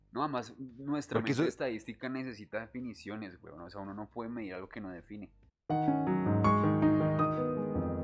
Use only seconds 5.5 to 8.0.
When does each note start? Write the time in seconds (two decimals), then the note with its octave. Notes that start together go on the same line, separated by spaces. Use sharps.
5.69 D#3 F#5
5.88 C#4
6.07 F#3
6.26 G#2
6.44 G#3 C#6
6.63 D#3
6.82 D#4
7.00 D#3
7.19 D#3 D#6
7.37 B3
7.57 G#3
7.75 F2